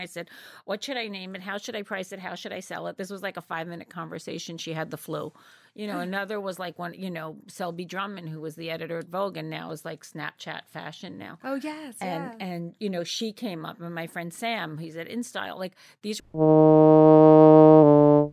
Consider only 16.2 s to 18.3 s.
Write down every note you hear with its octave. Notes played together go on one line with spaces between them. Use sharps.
D#3
D3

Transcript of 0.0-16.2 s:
I said, what should I name it? How should I price it? How should I sell it? This was like a five minute conversation. She had the flu, you know. Another was like one, you know, Selby Drummond, who was the editor at Vogue, and now is like Snapchat fashion now. Oh yes, and yeah. and you know she came up and my friend sam he's at instyle like these